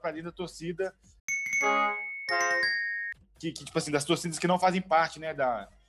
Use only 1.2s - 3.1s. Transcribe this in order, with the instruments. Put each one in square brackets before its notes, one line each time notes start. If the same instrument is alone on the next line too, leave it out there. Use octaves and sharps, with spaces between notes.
[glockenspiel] C#7
C7
C#7
[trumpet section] G#3 C#4 G#4 D#5 [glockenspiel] C7
[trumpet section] F4 G#4 C5 F5 [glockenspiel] A#6
[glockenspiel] C7
A#6
G#6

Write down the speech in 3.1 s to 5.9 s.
que, que, tipo assim, das torcidas que não fazem parte, né, da,